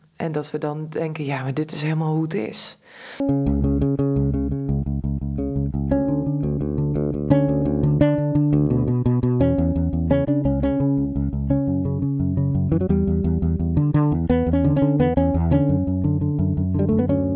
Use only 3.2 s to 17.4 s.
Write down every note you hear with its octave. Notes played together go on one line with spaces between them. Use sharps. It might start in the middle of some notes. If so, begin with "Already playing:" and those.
Already playing: C#4
C#3
C#2
C#3
C#3
C#3
C#2
C#3
C#3
C#2
C#2
C#2
C#2
C#3
C#2
C#2
D2 C#4
D3
D3
D2
D2
D3
D2
D2
D3 C#4
D2
D2
D3
D3 D4
D3
D3
D2
B2
B2
B2
B2
E2 C#4
E2
E2
E2
C#3 C#4
C#3 D4
C#2 C#4
C#3 C#4
C#3
C#2
C#2
C#2
C#3 C#4
F#2
C#3
C#3
F#2
C#3
F#2
F#2 E3
F#3
E2 G3
E2
E2
E2
E2
D3
D3
E2
E2 B3
E2
C#4
D3
C#4
D3
E2 B3
E2 C#4
E2
D3 C#4
F#2
F#2
D3
D3
F#2
F#2
D3 G3
F#2 A3
B3
D2 C#4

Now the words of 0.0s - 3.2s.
En dat we dan denken, ja, maar dit is helemaal hoe het is.